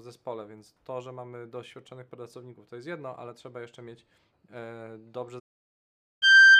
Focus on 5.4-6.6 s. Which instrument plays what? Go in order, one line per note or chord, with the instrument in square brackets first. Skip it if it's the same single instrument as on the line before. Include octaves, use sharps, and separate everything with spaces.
[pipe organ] G6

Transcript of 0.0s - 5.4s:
zespole, więc to, że mamy doświadczonych pracowników to jest jedno, ale trzeba jeszcze mieć e, dobrze